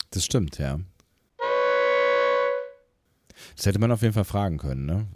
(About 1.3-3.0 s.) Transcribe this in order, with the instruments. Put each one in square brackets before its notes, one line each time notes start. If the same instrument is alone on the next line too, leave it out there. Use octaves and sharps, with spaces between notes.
[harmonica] B4 C#5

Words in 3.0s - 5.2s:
Das hätte man auf jeden Fall fragen können, ne?